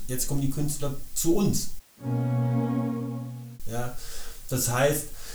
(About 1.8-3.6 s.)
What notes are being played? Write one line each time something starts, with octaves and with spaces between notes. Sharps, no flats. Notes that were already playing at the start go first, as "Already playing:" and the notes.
B2 A#3 C#4